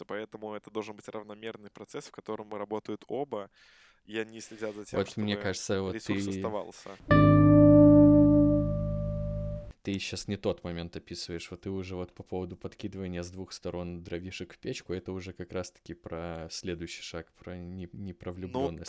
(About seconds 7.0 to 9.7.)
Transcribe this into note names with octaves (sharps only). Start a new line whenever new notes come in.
G#1 D4 D5